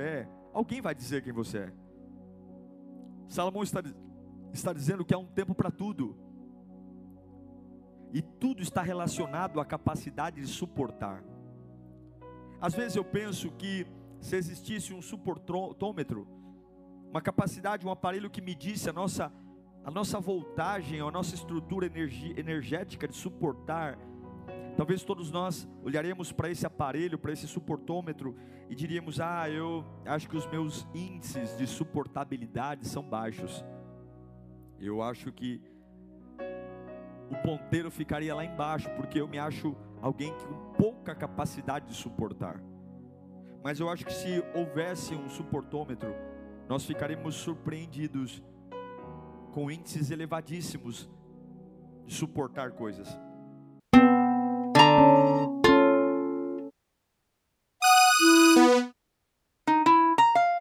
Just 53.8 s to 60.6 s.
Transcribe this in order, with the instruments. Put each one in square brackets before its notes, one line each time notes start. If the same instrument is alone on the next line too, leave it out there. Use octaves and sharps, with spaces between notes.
[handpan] B3 [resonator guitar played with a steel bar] C4
[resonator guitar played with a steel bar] D3 A#5
[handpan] C#4
[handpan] C#4 A4 [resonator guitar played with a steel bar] F4
[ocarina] F#5 [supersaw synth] D#6 F#6 D#7
[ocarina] E4
[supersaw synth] B3
[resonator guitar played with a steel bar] D#4
E4
A#5
F5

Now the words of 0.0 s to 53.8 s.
é, alguém vai dizer quem você é. Salomão está, está dizendo que há um tempo para tudo. E tudo está relacionado à capacidade de suportar. Às vezes eu penso que se existisse um suportômetro, uma capacidade, um aparelho que medisse a nossa, a nossa voltagem, a nossa estrutura energética de suportar. Talvez todos nós olharemos para esse aparelho, para esse suportômetro e diríamos: Ah, eu acho que os meus índices de suportabilidade são baixos. Eu acho que o ponteiro ficaria lá embaixo, porque eu me acho alguém com pouca capacidade de suportar. Mas eu acho que se houvesse um suportômetro, nós ficaremos surpreendidos com índices elevadíssimos de suportar coisas.